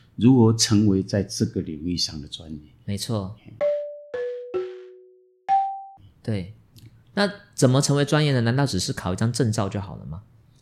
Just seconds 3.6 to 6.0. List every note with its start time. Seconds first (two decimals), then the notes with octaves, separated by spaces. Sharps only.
3.61 D5
4.14 B4
4.54 F#4
5.49 G5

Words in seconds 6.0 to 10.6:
对。那怎么成为专业的？难道只是考一张证照就好了吗？